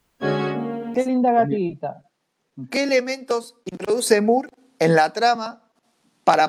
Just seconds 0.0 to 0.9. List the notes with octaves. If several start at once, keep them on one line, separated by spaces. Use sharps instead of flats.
D3 G#3 C#4 F#4 G#6
A#3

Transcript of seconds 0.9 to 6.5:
qué linda gatita. ¿Qué elementos introduce Moore en la trama para